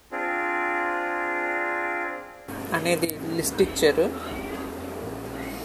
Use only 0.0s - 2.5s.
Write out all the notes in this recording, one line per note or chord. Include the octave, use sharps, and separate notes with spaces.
C4 D4 F4 G#4